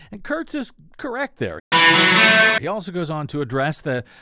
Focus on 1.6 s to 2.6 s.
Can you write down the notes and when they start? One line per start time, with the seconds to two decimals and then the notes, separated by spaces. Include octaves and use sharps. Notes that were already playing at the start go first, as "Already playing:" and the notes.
1.72 E3
1.94 F#3
2.16 A3